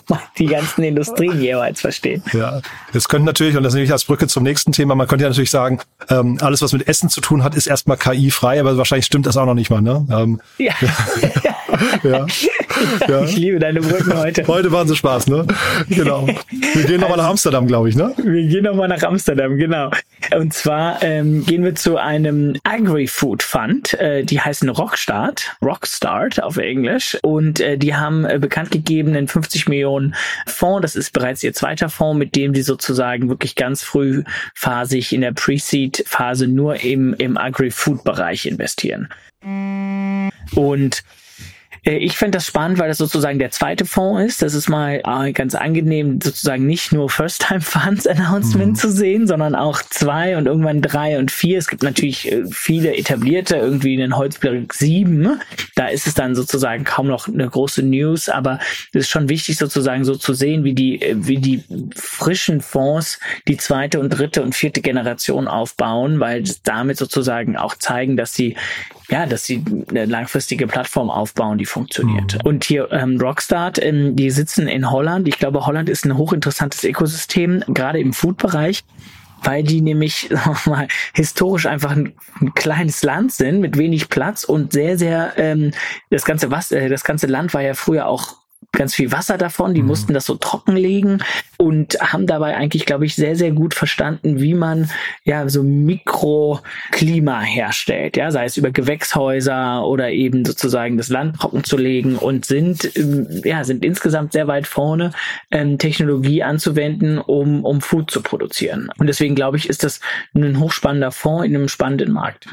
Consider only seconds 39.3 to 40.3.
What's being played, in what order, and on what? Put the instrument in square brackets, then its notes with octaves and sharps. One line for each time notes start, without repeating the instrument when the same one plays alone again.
[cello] G3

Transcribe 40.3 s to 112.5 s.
Und ich finde das spannend, weil das sozusagen der zweite Fonds ist. Das ist mal äh, ganz angenehm, sozusagen nicht nur First-Time-Funds-Announcement mhm. zu sehen, sondern auch zwei und irgendwann drei und vier. Es gibt natürlich äh, viele etablierte, irgendwie in den Holzberg sieben. Da ist es dann sozusagen kaum noch eine große News, aber es ist schon wichtig sozusagen so zu sehen, wie die, wie die frischen Fonds die zweite und dritte und vierte Generation aufbauen, weil damit sozusagen auch zeigen, dass sie ja, dass sie eine langfristige Plattform aufbauen, die funktioniert. Mhm. Und hier ähm, Rockstart, ähm, die sitzen in Holland. Ich glaube, Holland ist ein hochinteressantes Ökosystem, gerade im Food-Bereich weil die nämlich mal historisch einfach ein, ein, kleines Land sind mit wenig Platz und sehr sehr ähm, das ganze was äh, das ganze Land war ja früher auch ganz viel Wasser davon. Die mhm. mussten das so trockenlegen und haben dabei eigentlich, glaube ich, sehr, sehr gut verstanden, wie man ja so Mikroklima herstellt. Ja, sei es über Gewächshäuser oder eben sozusagen das Land trocken zu legen und sind, ähm, ja, sind insgesamt sehr weit vorne, ähm, Technologie anzuwenden, um, um Food zu produzieren. Und deswegen glaube ich, ist das ein hochspannender Fonds in einem spannenden Markt.